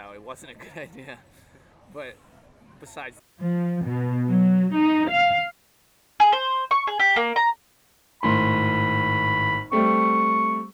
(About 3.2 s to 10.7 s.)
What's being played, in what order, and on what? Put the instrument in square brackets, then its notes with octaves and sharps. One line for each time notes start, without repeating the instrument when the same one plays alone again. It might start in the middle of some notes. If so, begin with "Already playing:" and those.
[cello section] F3
B2
F#3
D#4
F5
[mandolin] G#4
C5
C#6
G#4
G4
A#3
A#5
[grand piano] G#1 A2 C6 [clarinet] B5
[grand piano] G3 A3 C4 [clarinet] C#6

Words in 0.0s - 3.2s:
out it wasn't a good idea. But besides